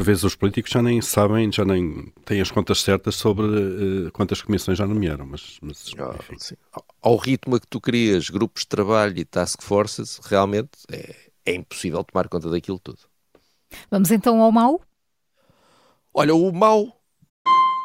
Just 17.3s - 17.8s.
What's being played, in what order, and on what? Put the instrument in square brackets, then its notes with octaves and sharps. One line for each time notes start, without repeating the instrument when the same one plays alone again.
[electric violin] C6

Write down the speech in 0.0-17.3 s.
vezes, os políticos já nem sabem, já nem têm as contas certas sobre eh, quantas comissões já nomearam. Mas, mas. Ao- Ao ritmo a que tu crias grupos de trabalho e task forces, realmente é, é impossível tomar conta daquilo tudo. Vamos então ao mau? Olha, o mau,